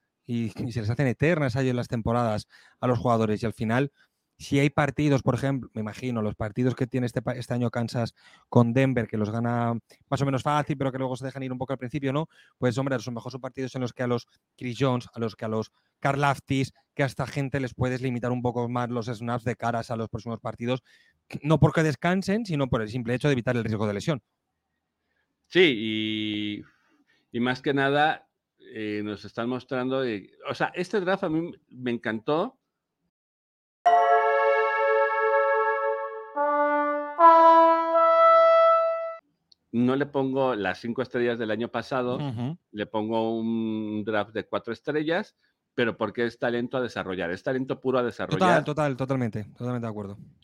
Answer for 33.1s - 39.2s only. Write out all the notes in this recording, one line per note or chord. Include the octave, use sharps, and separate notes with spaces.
A4 C#5 F5 C6
D4
E4
E5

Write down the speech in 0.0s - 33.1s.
Y, y se les hacen eternas ahí en las temporadas a los jugadores. Y al final, si hay partidos, por ejemplo, me imagino, los partidos que tiene este, este, año Kansas con Denver, que los gana más o menos fácil, pero que luego se dejan ir un poco al principio, ¿no? Pues, hombre, son mejor son partidos en los que a los Chris Jones, a los que a los Carl Aftis, que a esta gente les puedes limitar un poco más los snaps de caras a los próximos partidos, no porque descansen, sino por el simple hecho de evitar el riesgo de lesión. Sí, y, más que nada eh, nos están mostrando, o sea, este draft a mí me encantó